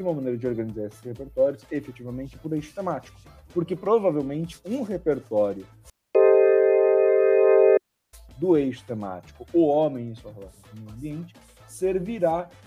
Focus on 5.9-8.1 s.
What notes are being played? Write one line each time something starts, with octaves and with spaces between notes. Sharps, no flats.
G4 A4 C5 D#5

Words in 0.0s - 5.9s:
uma maneira de organizar esses repertórios efetivamente por eixo temático. Porque provavelmente um repertório